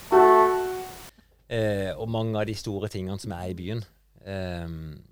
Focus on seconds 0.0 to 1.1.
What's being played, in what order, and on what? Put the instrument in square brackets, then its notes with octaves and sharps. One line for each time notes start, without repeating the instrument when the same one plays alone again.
[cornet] A3 [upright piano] F#4